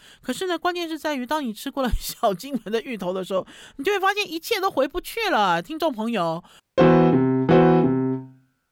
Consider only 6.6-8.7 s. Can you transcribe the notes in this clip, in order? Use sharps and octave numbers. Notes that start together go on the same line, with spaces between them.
E3 B3 F#4 C5
C3
E3 B3 F#4 C5
C3